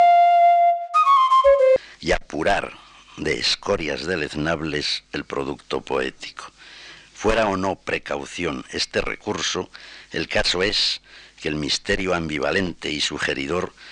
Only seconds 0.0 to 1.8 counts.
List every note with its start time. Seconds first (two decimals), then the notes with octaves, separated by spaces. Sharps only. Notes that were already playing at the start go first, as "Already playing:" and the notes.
Already playing: F5
0.94 D#6
1.05 C#6
1.17 C6
1.31 C6
1.44 C#5
1.59 C5